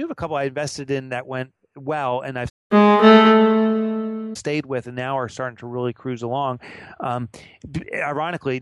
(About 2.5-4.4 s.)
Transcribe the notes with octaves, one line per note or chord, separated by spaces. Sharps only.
G#3
A3